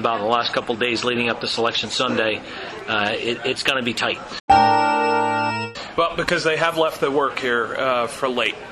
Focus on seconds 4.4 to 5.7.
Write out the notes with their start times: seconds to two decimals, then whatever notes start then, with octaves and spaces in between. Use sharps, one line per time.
4.50 A2 D4 A#4 G5 E7